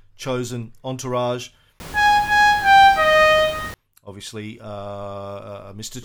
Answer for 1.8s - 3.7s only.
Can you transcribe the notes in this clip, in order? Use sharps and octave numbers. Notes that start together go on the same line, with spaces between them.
G#5
G#5
G5
D#5